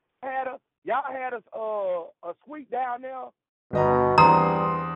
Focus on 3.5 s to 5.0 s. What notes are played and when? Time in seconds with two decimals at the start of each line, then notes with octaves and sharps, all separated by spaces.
3.73 G1 B2 D#5 A#5
4.18 E2 G2 C4 A#5 C6 D#6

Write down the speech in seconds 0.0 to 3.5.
Had us, y'all had us uh a suite down there.